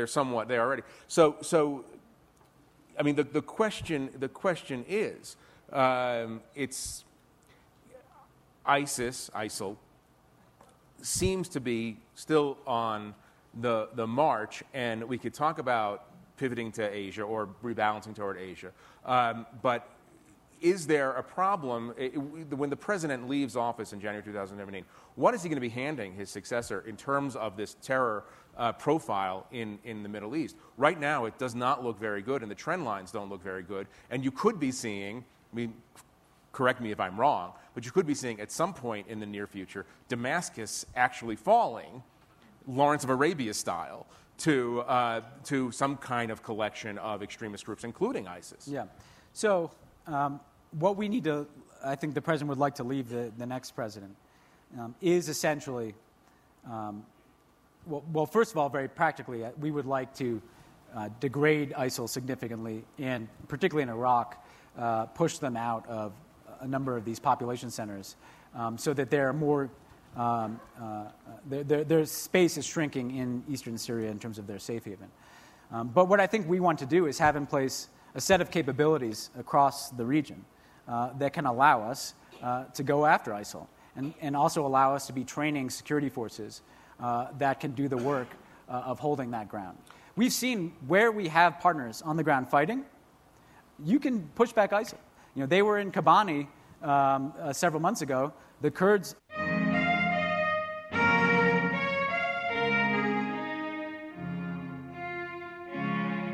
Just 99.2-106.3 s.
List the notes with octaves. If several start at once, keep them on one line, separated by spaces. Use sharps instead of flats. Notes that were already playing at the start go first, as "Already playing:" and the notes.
F2 D#3 G#3 C4 D#5
F5
D#5
F2 C#3 F#3 A#3 C#4 A#4
C#5
F5
C#3 G#3 C4 A#4
G#4
D#4
F2 C#3 F3 F4
F4
C#3 F3 G#3 C#4 F4